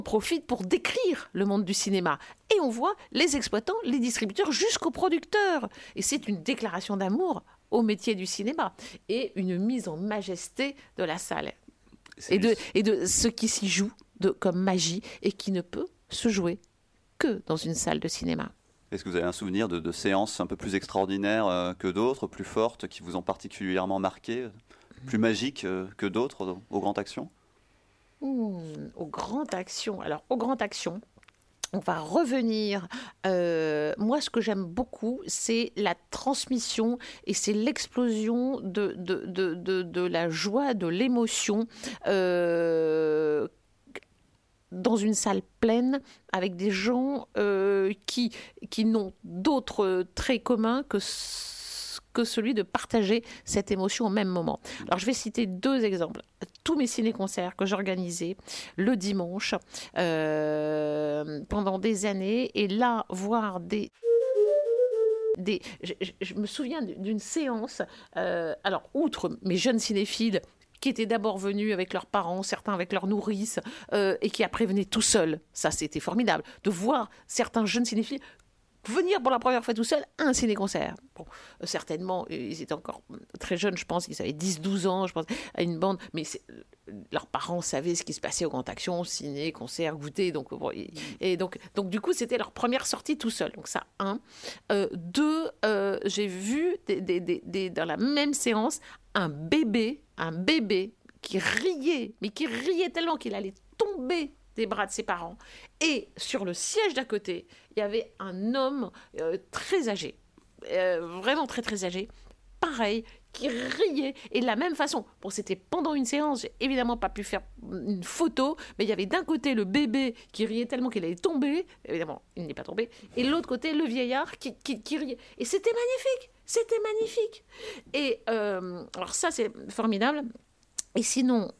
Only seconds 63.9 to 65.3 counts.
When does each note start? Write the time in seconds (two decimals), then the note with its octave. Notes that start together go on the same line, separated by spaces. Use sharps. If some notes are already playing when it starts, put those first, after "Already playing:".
64.04 A#4
64.20 C5
64.35 G#4
64.46 D5
64.65 A#4
64.76 B4
64.91 A4
65.09 A4